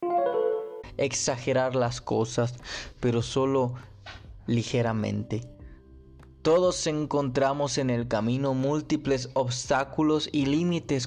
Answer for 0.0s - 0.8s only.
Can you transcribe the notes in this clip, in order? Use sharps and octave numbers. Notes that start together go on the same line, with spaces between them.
F4
F5
C#5
B4
A4